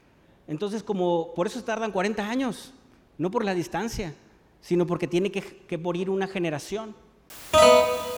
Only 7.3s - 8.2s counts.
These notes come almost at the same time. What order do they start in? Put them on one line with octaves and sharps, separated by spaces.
D#4 E5 B3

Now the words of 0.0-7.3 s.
Entonces, como por eso tardan 40 años, no por la distancia, sino porque tiene que, morir una generación.